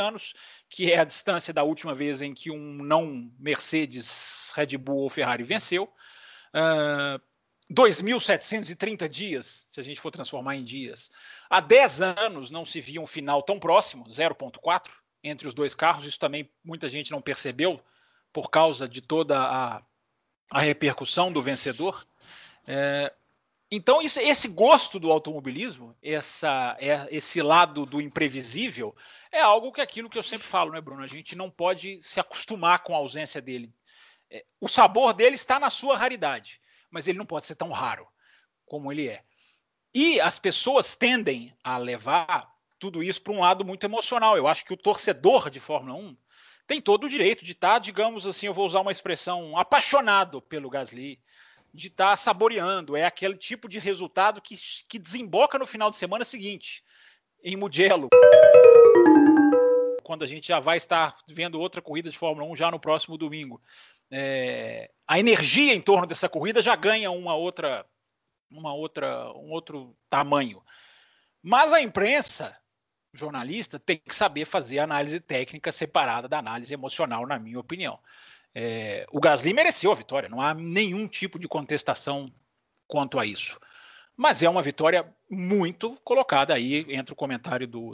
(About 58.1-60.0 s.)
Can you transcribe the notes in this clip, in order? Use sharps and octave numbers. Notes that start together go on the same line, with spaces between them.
B4
D5
D#5
D5
B4
A#4
A#4
G#4
F4
D#4
D4
D#4
D4
B4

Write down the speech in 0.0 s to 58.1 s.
anos, que é a distância da última vez em que um não Mercedes, Red Bull ou Ferrari venceu. Uh, 2.730 dias, se a gente for transformar em dias. Há 10 anos não se via um final tão próximo, 0.4, entre os dois carros. Isso também muita gente não percebeu por causa de toda a, a repercussão do vencedor. É, então, isso, esse gosto do automobilismo, essa, é, esse lado do imprevisível, é algo que é aquilo que eu sempre falo, né, Bruno? A gente não pode se acostumar com a ausência dele. É, o sabor dele está na sua raridade mas ele não pode ser tão raro como ele é. E as pessoas tendem a levar tudo isso para um lado muito emocional. Eu acho que o torcedor de Fórmula 1 tem todo o direito de estar, tá, digamos assim, eu vou usar uma expressão, apaixonado pelo Gasly, de estar tá saboreando. É aquele tipo de resultado que, que desemboca no final de semana seguinte, em Mugello,